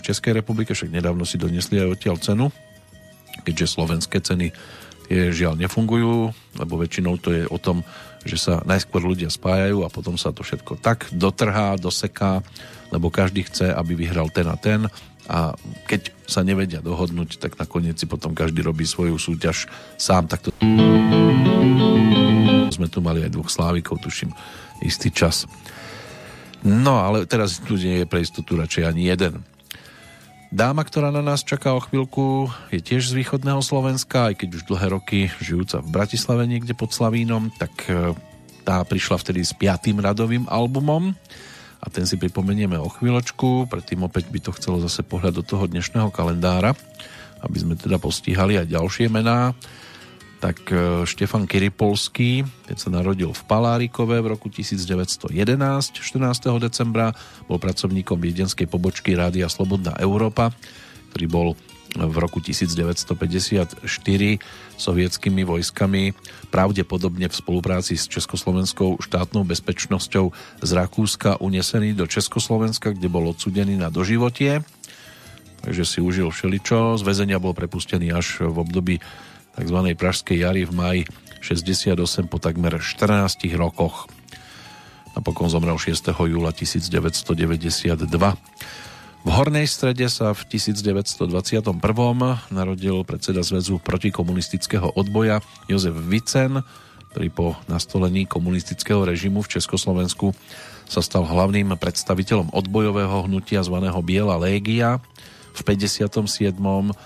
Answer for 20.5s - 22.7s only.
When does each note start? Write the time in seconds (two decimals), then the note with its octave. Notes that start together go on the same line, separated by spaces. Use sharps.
20.62 A2
20.79 E3 A3
20.95 A2
21.12 E3 A3
21.29 C3
21.45 F#3 A3
21.62 C3
21.78 F#3 A3
21.96 A2
22.12 G#3 C4
22.29 A2
22.46 G#3 C4